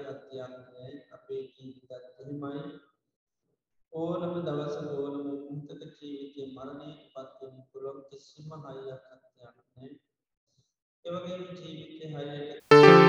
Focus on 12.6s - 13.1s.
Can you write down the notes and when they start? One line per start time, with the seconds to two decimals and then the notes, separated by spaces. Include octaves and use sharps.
12.71 D3 A4
12.83 F3 G4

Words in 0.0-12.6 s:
අත්‍යයන්නයි අපේ ජීවිතත් එහෙමයි. ඕනම දවස ඕනම මුහතක ජීවිතය මරණයට පත්වෙන පුළුවන් කිසිම හයක් අත්‍යයන්නයි එවගේම ජීවිතය හයට